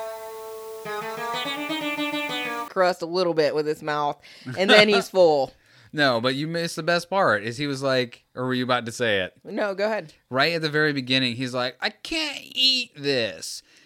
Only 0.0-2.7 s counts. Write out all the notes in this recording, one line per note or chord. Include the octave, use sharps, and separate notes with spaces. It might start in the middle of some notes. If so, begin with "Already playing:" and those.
Already playing: A3
G#3
A3
A#3
B3
C#4
D4
D#4
D4
D4
D4
B3
A#3